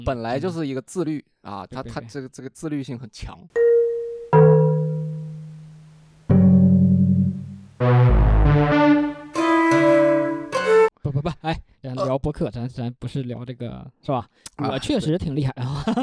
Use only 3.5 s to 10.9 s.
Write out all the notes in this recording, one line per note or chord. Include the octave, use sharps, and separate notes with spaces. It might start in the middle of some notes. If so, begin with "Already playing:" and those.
A#4
D#3 A4
G2 C#3 F#3 G3
B2
G#1
D3
D4
E4 F4 D#5
D3
F#3 C5 F#5
A4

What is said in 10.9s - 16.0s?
不不不，哎，咱聊播客，咱咱不是聊这个是吧？啊我确实挺厉害啊，